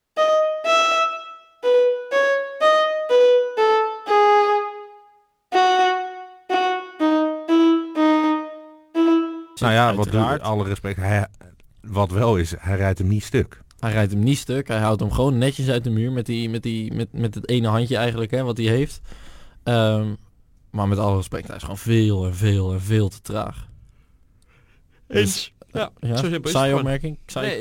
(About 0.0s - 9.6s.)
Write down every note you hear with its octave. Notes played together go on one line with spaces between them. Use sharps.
D#5
E5
B4
C#5
D#5
B4
A4
G#4
F#4
F#4
D#4
E4
D#4
E4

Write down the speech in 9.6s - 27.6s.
zit. Nou ja, wat doe alle respect. Hij, wat wel is, hij rijdt hem niet stuk. Hij rijdt hem niet stuk. Hij houdt hem gewoon netjes uit de muur met, die, met, die, met, met het ene handje eigenlijk, hè, wat hij heeft. Um, maar met alle respect, hij is gewoon veel en veel en veel te traag. Dus, ja, ja. zo simpel Saaie opmerking? Nee,